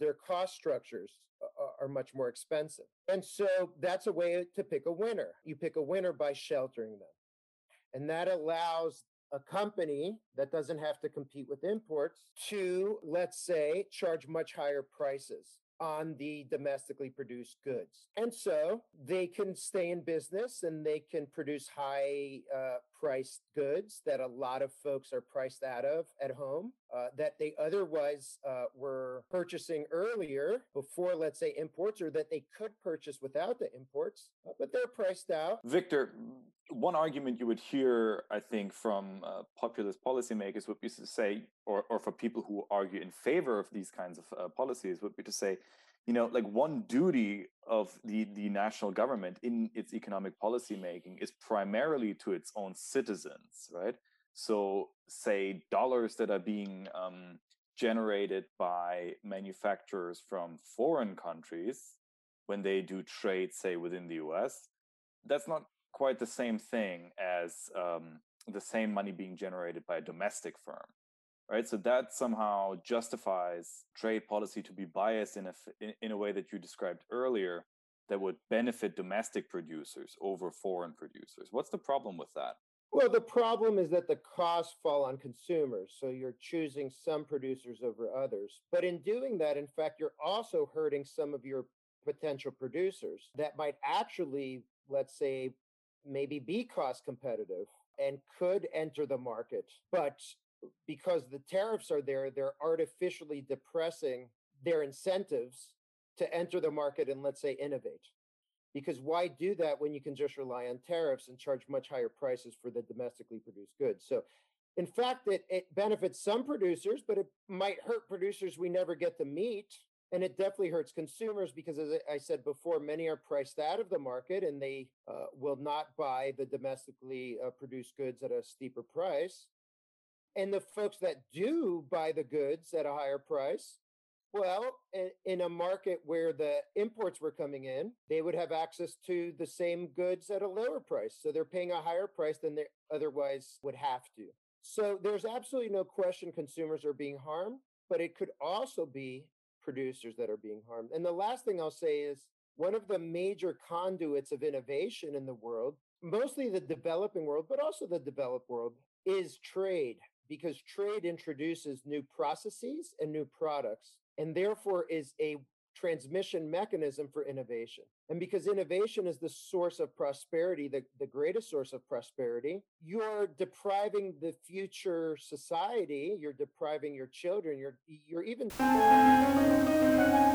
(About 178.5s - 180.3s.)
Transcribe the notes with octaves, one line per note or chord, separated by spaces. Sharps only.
C4 G#5
A5
A3 G#5
C4
C4
C#4
D#4
C4
D#4
C4
C#4 F#5
G#5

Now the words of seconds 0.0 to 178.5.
their cost structures uh, are much more expensive. And so that's a way to pick a winner. You pick a winner by sheltering them. And that allows a company that doesn't have to compete with imports to, let's say, charge much higher prices on the domestically produced goods. And so they can stay in business and they can produce high uh, priced goods that a lot of folks are priced out of at home uh, that they otherwise uh, were purchasing earlier before, let's say, imports, or that they could purchase without the imports, uh, but they're priced out. Victor, one argument you would hear, I think, from uh, populist policymakers would be to say, or, or for people who argue in favor of these kinds of uh, policies, would be to say, you know like one duty of the the national government in its economic policy making is primarily to its own citizens right? So say dollars that are being um, generated by manufacturers from foreign countries when they do trade say within the us that's not quite the same thing as um, the same money being generated by a domestic firm right? So that somehow justifies trade policy to be biased in a in a way that you described earlier that would benefit domestic producers over foreign producers. What's the problem with that? Well the problem is that the costs fall on consumers so you're choosing some producers over others. But in doing that in fact you're also hurting some of your potential producers that might actually let's say maybe be cost competitive and could enter the market but because the tariffs are there, they're artificially depressing their incentives to enter the market and let's say innovate. Because why do that when you can just rely on tariffs and charge much higher prices for the domestically produced goods? So, in fact, it, it benefits some producers, but it might hurt producers we never get to meet. And it definitely hurts consumers because, as I said before, many are priced out of the market and they uh, will not buy the domestically uh, produced goods at a steeper price. And the folks that do buy the goods at a higher price, well, in a market where the imports were coming in, they would have access to the same goods at a lower price. So they're paying a higher price than they otherwise would have to. So there's absolutely no question consumers are being harmed, but it could also be producers that are being harmed. And the last thing I'll say is one of the major conduits of innovation in the world, mostly the developing world, but also the developed world, is trade because trade introduces new processes and new products and therefore is a transmission mechanism for innovation. And because innovation is the source of prosperity, the, the greatest source of prosperity, you're depriving the future society, you're depriving your children, you're, you're even